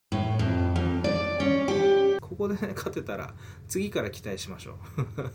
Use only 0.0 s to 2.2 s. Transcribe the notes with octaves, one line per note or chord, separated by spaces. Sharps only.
A2
F2
F2
D5
C#4
G4